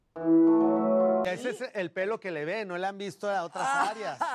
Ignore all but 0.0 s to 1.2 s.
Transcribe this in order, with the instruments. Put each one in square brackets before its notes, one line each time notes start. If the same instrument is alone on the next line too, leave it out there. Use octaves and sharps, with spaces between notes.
[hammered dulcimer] E3
A3
F#3
E5
F4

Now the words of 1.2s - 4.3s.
ese es el pelo que le ve, no le han visto a otras áreas.